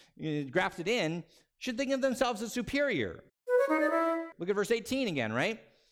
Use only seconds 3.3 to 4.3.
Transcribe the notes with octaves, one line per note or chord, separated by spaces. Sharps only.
B4
C#5
D#4
D5
E4